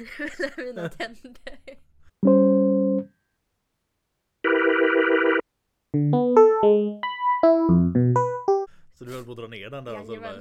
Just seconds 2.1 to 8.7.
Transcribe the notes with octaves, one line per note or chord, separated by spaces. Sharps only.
G3 C#4 C5
E4 G4 A#4 B4
D3
B3
A4
G#3
B5
E4
F2
B2
B4
G4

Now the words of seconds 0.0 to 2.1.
mellan mina tänder.